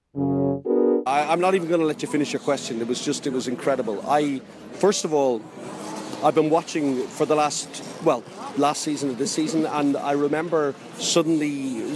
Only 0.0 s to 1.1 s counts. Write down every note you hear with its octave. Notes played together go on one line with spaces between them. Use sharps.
F#2 C#3
B3 D4 F#4 G#4 A#4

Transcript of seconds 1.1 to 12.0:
I, I'm not even going to let you finish your question. It was just, it was incredible. I, first of all, I've been watching for the last, well, last season and this season, and I remember suddenly